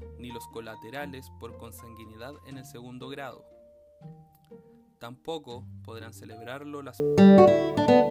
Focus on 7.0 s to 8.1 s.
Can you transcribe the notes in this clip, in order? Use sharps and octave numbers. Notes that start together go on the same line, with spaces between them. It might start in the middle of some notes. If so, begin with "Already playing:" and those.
Already playing: D2 D3
G3
F#4
E4
D4
B3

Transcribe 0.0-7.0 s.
ni los colaterales por consanguinidad en el segundo grado. Tampoco podrán celebrarlo las